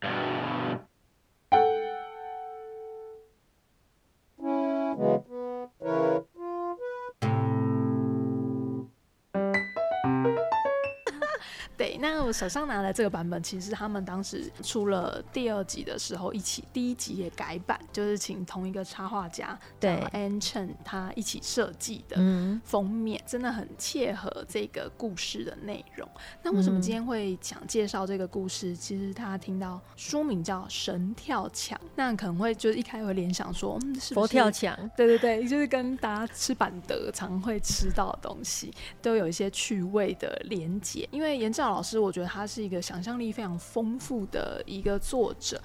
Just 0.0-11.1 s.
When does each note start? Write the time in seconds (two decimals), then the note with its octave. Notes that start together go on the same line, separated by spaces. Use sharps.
0.04 G2 B2
1.52 A4 F#5 G5
4.40 C#4 E4
4.95 C#3 E3 F#3 G#3 B3
5.27 B3
5.83 C#3 E3 E4 A#4 B4 C#5
6.37 F4
6.80 B4
7.22 A2 C3
9.34 G3
9.54 B6
9.76 E5
9.91 F#5
10.04 C3
10.25 A#4
10.37 E5
10.52 A5
10.65 C#5
10.84 E7